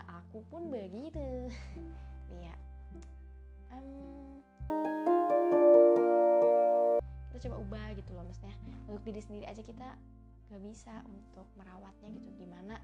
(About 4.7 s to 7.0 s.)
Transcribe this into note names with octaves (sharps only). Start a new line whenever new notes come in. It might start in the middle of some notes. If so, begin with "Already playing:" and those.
Already playing: G#3 D#4 A#5
G#5
F4 F5
D5
D4 D5
A#4
A#3 A#4
A#3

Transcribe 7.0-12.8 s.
kita coba ubah gitu loh maksudnya. Untuk diri sendiri aja kita gak bisa untuk merawatnya gitu. Gimana